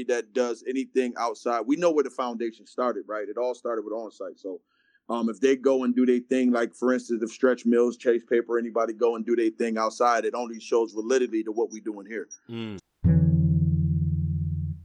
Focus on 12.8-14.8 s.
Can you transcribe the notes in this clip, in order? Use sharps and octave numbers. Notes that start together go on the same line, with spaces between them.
F2 D3 E3 F#3